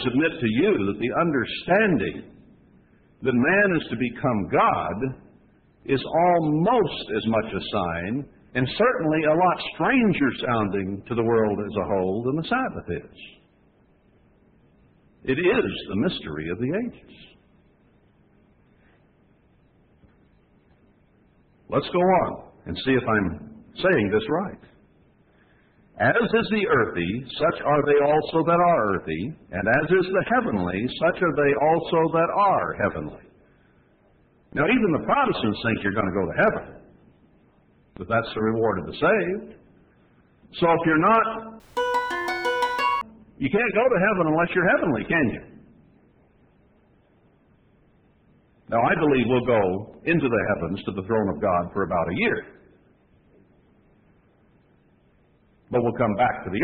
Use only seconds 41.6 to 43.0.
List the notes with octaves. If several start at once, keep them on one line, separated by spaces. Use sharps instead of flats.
B4
B5
F4
F#5
B4
B5
C#5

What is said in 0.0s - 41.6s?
submit to you that the understanding that man is to become God is almost as much a sign, and certainly a lot stranger sounding to the world as a whole than the Sabbath is. It is the mystery of the ages. Let's go on and see if I'm saying this right. As is the earthy, such are they also that are earthy, and as is the heavenly, such are they also that are heavenly. Now, even the Protestants think you're going to go to heaven, but that's the reward of the saved. So if you're not,